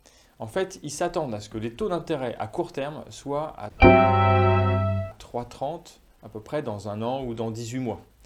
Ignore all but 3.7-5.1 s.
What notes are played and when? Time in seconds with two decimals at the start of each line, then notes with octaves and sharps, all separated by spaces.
3.82 G2 F#3 C4 E5 G5